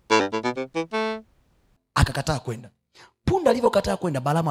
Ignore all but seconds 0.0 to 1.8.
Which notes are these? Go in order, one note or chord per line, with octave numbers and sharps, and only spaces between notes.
A2
G2
A2
B2
C3
E3
A3